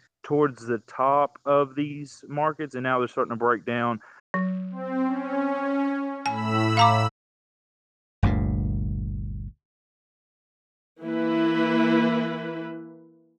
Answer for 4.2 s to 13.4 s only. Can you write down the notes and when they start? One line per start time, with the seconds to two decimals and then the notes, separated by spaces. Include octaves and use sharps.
4.34 F#3
4.71 C4
5.06 C#4
6.26 A2 G#5 B5 E6
6.77 F5 A#5 D6
8.23 G1 D2 G2 A#2
11.02 E3 A#3 E4 B4